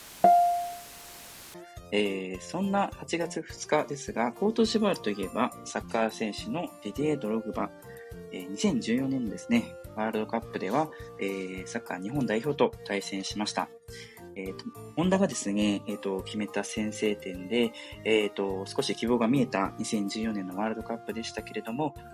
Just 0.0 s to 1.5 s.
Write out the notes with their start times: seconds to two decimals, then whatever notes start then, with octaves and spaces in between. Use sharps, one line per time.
0.24 F5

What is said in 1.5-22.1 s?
えーそんな8月2日ですが、コートジボワールといえば、サッカー選手のディディエ・ドログバ、えー2014年ですね、ワールドカップでは、えーサッカー日本代表と対戦しました。えーと、ホンダがですね、えっ、と、決めた先制点で、えっ、と、少し希望が見えた2014年のワールドカップでしたけれども、